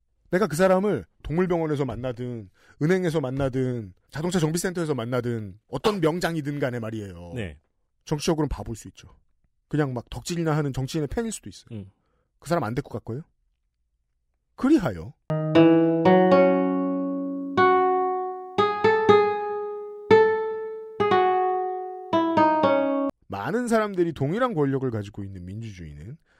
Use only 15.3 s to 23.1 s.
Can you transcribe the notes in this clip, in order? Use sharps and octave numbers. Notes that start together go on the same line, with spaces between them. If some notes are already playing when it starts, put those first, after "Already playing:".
Already playing: D#3
E3
F#3
C#4
F#4
G#4
A4
G#4
A4
G#4
F#4
E4
D#4
C#4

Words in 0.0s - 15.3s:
내가 그 사람을 동물병원에서 만나든 은행에서 만나든 자동차 정비센터에서 만나든 어떤 명장이든 간에 말이에요. 네. 정치적으로는 바볼 수 있죠. 그냥 막 덕질이나 하는 정치인의 팬일 수도 있어요. 음. 그 사람 안 데리고 갈 거예요? 그리하여